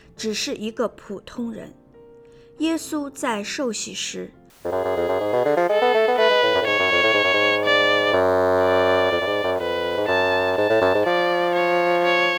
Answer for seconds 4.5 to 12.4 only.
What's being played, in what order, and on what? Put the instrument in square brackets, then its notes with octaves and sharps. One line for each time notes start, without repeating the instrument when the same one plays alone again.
[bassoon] F2
[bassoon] F#2 [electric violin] G#4
[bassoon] F#2
F2
F#2
G#2
B2
D3
F3
[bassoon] G#3 [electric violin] A4
[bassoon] B3
A3
B3
[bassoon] A3 [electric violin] B4
[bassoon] G#3
A2
F#2
A2
[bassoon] G#2 [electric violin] C#5
[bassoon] F#2
F2
A2
G#2
F#2
G#2
[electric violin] D5
[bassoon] F#2
[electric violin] D5
[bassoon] F2
F#2
G#2
F#2
[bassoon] F2 [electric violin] B4
[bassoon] G#2
[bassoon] F#2 [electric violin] A5
[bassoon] G#2 [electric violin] A5
[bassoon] A2
F#2
G#2
[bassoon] F3 [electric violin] D5
[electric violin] C#5
C#5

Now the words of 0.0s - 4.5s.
只是一个普通人。耶稣在受洗时，